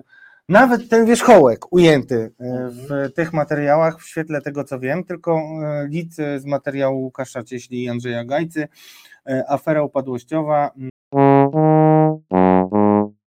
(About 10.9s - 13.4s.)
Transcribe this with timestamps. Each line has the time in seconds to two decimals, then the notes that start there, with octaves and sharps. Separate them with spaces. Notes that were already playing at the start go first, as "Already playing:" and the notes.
11.15 C#3
11.55 D#3
12.33 F#2
12.72 G#2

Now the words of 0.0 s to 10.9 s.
nawet ten wierzchołek ujęty w tych materiałach w świetle tego, co wiem, tylko lic z materiału Łukasza Cieśli i Andrzeja Gajcy afera upadłościowa,